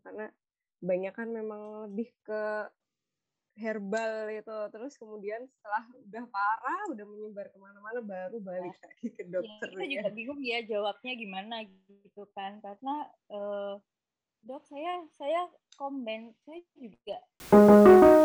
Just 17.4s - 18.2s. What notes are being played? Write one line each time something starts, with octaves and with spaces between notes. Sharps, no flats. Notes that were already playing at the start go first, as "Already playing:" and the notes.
G#3
G#3
F#4
D#4